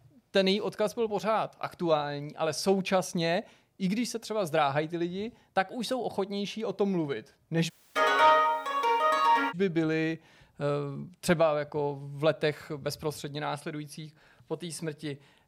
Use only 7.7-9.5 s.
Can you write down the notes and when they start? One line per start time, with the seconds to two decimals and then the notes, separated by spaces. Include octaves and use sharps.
7.96 C#4 G#4 A#4 D#5
8.07 C#5 F#5
8.19 A#4 D#5
8.66 C#5
8.83 A#4
9.00 D#5
9.12 C#5
9.25 A#4
9.35 A#3 C#4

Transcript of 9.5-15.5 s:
by byli eh, třeba jako v letech bezprostředně následujících po té smrti.